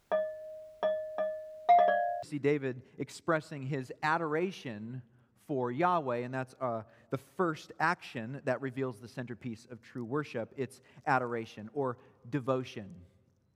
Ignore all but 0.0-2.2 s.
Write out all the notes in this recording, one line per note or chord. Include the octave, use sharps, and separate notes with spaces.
D#5
D#5
D#5
F5
D#5
D5